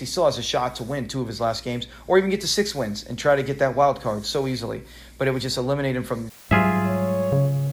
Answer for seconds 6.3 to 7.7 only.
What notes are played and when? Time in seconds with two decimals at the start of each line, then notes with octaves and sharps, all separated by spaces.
6.51 G#2 F#3 G3 F4 G#4 E5
6.86 C#5
7.32 C#3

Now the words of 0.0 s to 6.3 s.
He still has a shot to win two of his last games, or even get to six wins and try to get that wild card so easily. But it would just eliminate him from.